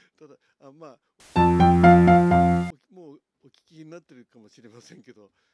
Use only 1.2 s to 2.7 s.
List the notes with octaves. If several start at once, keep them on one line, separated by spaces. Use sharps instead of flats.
F2 A5
F2 G5
F3 F5
F3 F5
F2 F5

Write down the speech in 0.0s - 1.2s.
ただ、あまあ